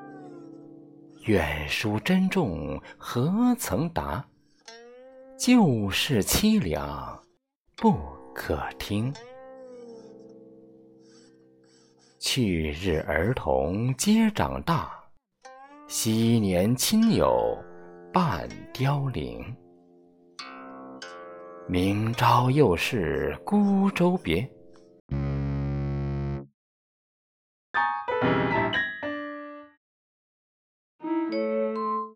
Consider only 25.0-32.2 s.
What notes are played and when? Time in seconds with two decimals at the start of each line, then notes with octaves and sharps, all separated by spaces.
25.11 C#2
27.74 G#5 A#5 C#6 D#6 G6 A6
28.08 A4 B4
28.21 B1 F2 C#3 E3 G3
28.51 A#1 G3 E4 A5 A#5 B6
28.73 G#6 A#6 F#7
29.03 D4
31.02 D#4 E4
31.32 A3 C#5
31.76 C6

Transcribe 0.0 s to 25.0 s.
远书珍重何曾达？旧事凄凉。不可听。去日儿童皆长大，昔年亲友半凋零。明朝又是孤舟别，